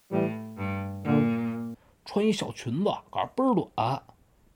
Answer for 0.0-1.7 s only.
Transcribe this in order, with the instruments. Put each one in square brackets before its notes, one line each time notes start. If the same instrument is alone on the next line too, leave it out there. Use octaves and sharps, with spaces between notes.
[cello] A2 [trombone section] E3 G3
[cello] G2
[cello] A#2 [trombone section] D3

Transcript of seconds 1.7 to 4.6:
穿一小裙子，告诉倍儿短。